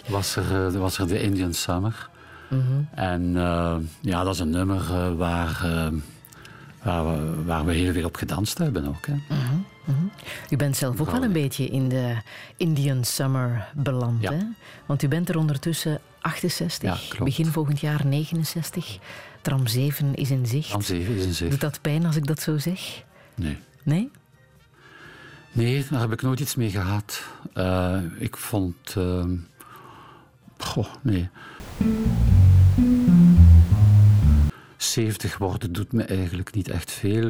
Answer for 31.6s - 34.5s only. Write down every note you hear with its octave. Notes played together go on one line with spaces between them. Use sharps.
A3
A#1
F#1
B3
F3
E2
G#2
D2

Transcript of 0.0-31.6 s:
Was er, was er de Indian Summer. Mhm. En ja, dat is een nummer waar waar we, waar we heel veel op gedanst hebben ook. Hè. Mhm, mhm. U bent zelf ook wel een beetje in de Indian Summer beland. Hè? Want u bent er ondertussen 68, begin volgend jaar 69. Tram 7 is in zicht. Tram 7 is in zicht. Doet dat pijn als ik dat zo zeg? Nee. Nee? Nee, daar heb ik nooit iets mee gehad. Ik vond... Uh, goh, nee.